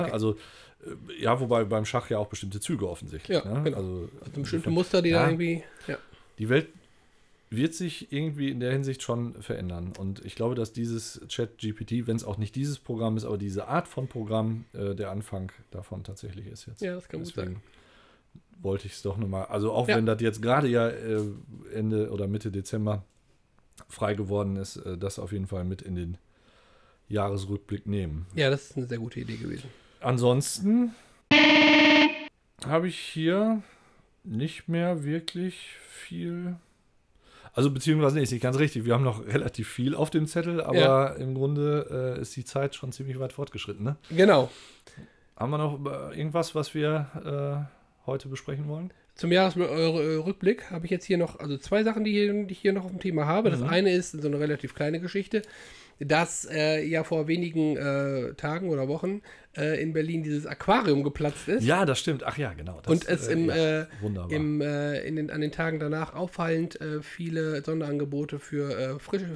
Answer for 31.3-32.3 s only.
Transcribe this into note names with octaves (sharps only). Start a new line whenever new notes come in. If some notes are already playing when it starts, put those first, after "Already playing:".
D4 D#4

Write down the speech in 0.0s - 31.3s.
Okay. Also, ja, wobei beim Schach ja auch bestimmte Züge offensichtlich. Ja, ne? genau. Also, Also bestimmte Muster, die ja, da irgendwie. Ja. Die Welt wird sich irgendwie in der Hinsicht schon verändern. Und ich glaube, dass dieses Chat-GPT, wenn es auch nicht dieses Programm ist, aber diese Art von Programm, äh, der Anfang davon tatsächlich ist jetzt. Ja, das kann gut sein. Wollte ich es doch nochmal. Also auch Ja. wenn das jetzt gerade ja äh, Ende oder Mitte Dezember frei geworden ist, äh, das auf jeden Fall mit in den Jahresrückblick nehmen. ja, das ist eine sehr gute Idee gewesen. Ansonsten